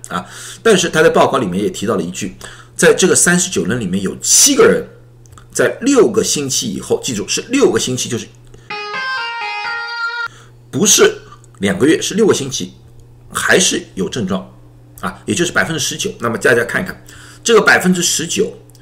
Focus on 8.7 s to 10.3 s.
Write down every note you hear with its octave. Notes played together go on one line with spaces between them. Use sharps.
G#4
C5
A#4
G#4
A#4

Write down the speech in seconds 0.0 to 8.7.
啊，但是他在报告里面也提到了一句，在这个三十九人里面有七个人。在六个星期以后，记住是六个星期，就是